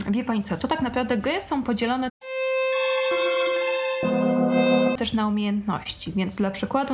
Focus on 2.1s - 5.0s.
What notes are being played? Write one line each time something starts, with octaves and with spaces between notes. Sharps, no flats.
C5
A5 C#6
F4 C#6
A5
F3 G#3 B3
C5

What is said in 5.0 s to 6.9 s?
też na umiejętności, więc dla przykładu,